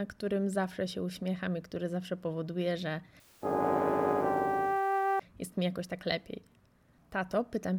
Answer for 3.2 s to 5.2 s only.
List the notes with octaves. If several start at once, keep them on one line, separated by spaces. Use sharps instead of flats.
G#1 F#2 D3 G#4
G4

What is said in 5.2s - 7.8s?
jest mi jakoś tak lepiej. Tato, pytam